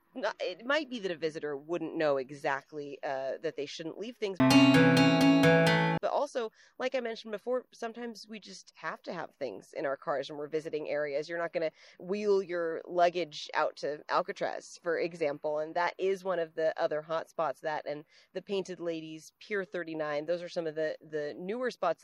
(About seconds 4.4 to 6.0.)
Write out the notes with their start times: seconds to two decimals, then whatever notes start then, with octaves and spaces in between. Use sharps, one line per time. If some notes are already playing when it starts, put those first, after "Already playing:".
Already playing: C3 A3
4.50 C#4
4.74 E3
4.97 C#4
5.21 C#4
5.43 E3
5.67 A3